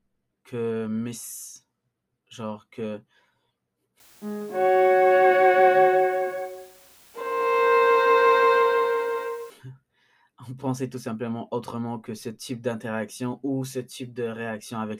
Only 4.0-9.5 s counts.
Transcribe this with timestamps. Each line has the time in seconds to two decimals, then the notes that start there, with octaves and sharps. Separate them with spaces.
4.22 G#3
4.53 F#4 C#5
7.21 A#4 C5